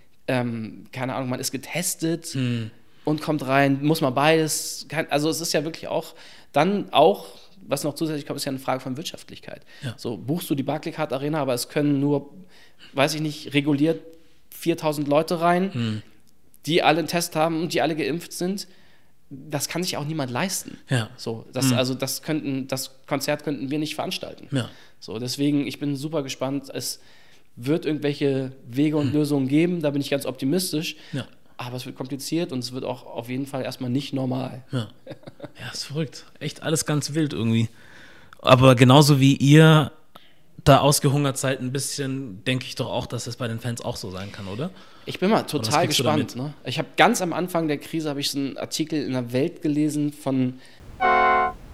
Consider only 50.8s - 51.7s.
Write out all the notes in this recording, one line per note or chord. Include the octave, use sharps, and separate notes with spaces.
A3 C4 F#4 F5 F#5 C6